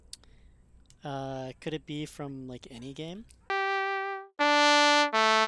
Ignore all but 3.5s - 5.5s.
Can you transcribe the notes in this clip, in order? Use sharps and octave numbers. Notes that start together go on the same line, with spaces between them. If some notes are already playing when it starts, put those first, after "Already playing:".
Already playing: G4
D4
A3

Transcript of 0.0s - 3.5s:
Uh, could it be from like any game?